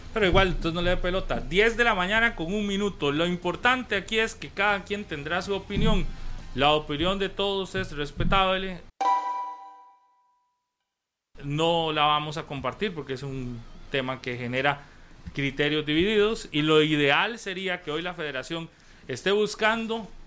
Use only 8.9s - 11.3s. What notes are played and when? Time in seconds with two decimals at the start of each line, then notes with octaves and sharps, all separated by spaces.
9.01 G5 B5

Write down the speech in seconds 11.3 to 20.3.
No la vamos a compartir porque es un tema que genera criterios divididos. Y lo ideal sería que hoy la federación esté buscando